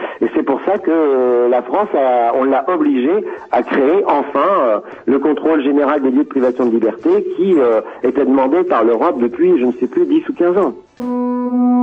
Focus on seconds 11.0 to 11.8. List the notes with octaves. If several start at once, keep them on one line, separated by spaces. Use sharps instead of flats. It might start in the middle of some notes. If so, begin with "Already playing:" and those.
Already playing: B3
B3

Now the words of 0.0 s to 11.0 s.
et c'est pour ça que la France, a, on l'a obligé à créer enfin euh, le contrôle général des lieux de privation de liberté qui euh, était demandé par l'Europe depuis, je ne sais plus, 10 ou 15 ans.